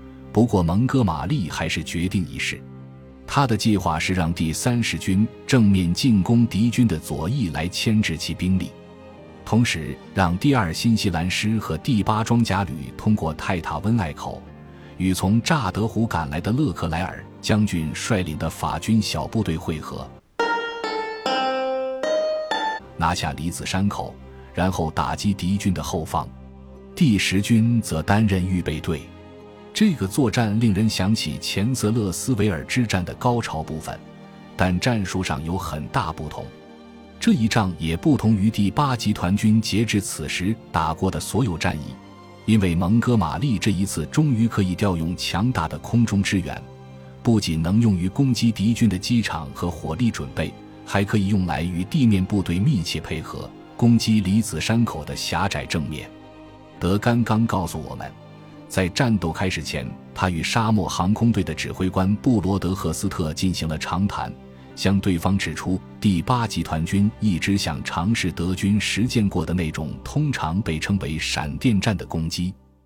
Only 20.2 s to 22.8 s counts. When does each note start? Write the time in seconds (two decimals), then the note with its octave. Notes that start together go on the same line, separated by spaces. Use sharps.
20.39 A#4
20.84 A4
21.26 C4
22.03 D#5
22.51 A5